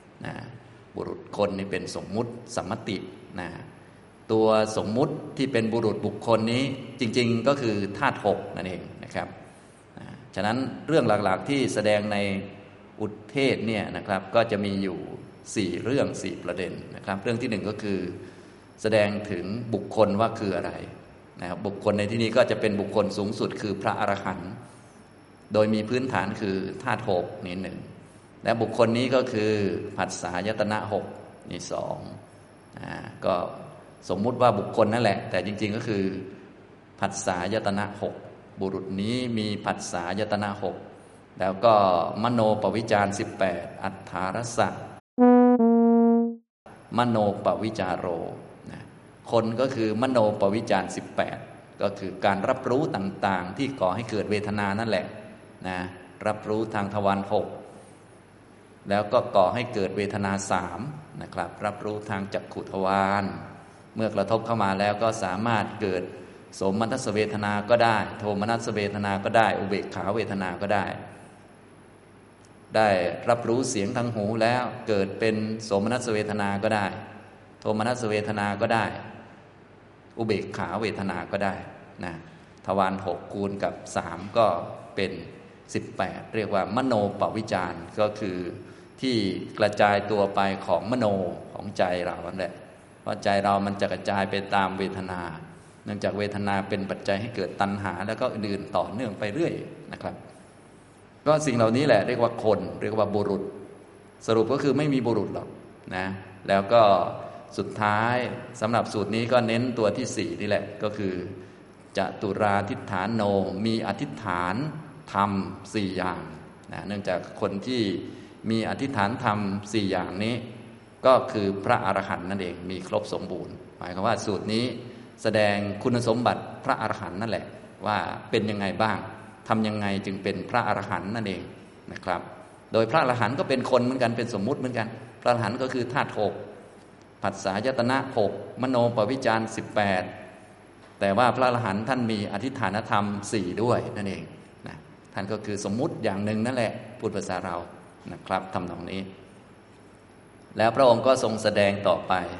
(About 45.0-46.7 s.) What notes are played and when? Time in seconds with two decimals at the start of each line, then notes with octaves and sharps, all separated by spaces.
45.19 B3
45.59 A#3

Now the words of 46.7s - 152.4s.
มโนปวิจารโรนะคนก็คือมโนปวิจารสิบแปดก็คือการรับรู้ต่างๆ ที่ก่อให้เกิดเวทนานั่นแหละนะรับรู้ทางทวารหกแล้วก็ก่อให้เกิดเวทนาสามนะครับ รับรู้ทางจักขุทวารเมื่อกระทบเข้ามาแล้วก็สามารถเกิดสมนัสเวทนาก็ได้ โทมนัสเวทนาก็ได้ อุเบกขาเวทนาก็ได้ได้รับรู้เสียงทางหูแล้วเกิดเป็นสมนัสเวทนาก็ได้โทมนัสเวทนาก็ได้อุเบกขาเวทนาก็ได้นะทวารหกคูณกับสามก็เป็น 18 เรียกว่ามโนปวิจารก็คือ ที่กระจายตัวไปของมโนของใจเราแหละเพราะใจเรามันจะกระจายไปตามเวทนาเนื่องจากเวทนาเป็นปัจจัยให้เกิดตัณหา แล้วก็อื่นต่อเนื่องไปเรื่อยนะครับก็สิ่งเหล่านี้แหละเรียกว่าคนเรียกว่าบุรุษสรุปก็คือไม่มีบุรุษหรอกนะแล้วก็สุดท้ายสำหรับสูตรนี้ก็เน้นตัวที่สี่นี่แหละก็คือจะตุราทิฏฐานโนมีอธิษฐานธรรมสี่อย่างนะเนื่องจากคนที่มีอธิษฐานธรรมสี่อย่างนี้ก็คือพระอรหันต์นั่นเองมีครบสมบูรณ์ หมายความว่าสูตรนี้แสดงคุณสมบัติพระอรหันต์นั่นแหละว่าเป็นยังไงบ้างทำยังไงจึงเป็นพระอรหันต์นั่นเองนะครับโดยพระอรหันต์ก็เป็นคนเหมือนกันเป็นสมมุติเหมือนกันพระอรหันต์ก็คือธาตุหกผัสสะยตนะหกมโนปวิจารสิบแปดแต่ว่าพระอรหันต์ท่านมีอธิฐานธรรมสี่ด้วยนั่นเองนะท่านก็คือสมมุติอย่างหนึ่งนั่นแหละพูดภาษาเรานะครับทำนองนี้แล้วพระองค์ก็ทรงแสดงต่อไป